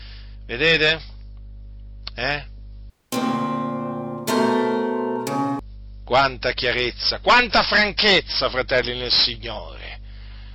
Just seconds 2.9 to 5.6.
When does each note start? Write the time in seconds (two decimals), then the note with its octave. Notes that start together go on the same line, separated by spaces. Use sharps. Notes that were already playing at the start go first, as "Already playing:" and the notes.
3.12 D2 A#2 C4
4.27 B2 A3 A#4 C5
5.27 C#3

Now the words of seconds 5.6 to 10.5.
Quanta chiarezza, quanta franchezza, fratelli nel Signore.